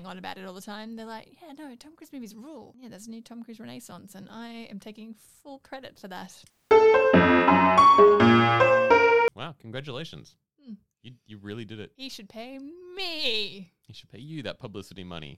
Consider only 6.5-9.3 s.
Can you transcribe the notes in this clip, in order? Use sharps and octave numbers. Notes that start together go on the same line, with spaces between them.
A4
C5
F2
F#2
C#6
G#3
A#2
C5
A#4